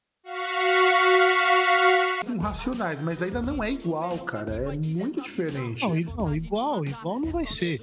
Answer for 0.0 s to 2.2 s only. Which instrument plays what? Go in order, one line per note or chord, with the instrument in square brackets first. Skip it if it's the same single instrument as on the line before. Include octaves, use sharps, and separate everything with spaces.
[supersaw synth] F#4 F5 C#6 B6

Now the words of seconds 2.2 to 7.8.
com Racionais, mas ainda não é igual, cara. É muito diferente. Não, não, igual, igual não vai ser.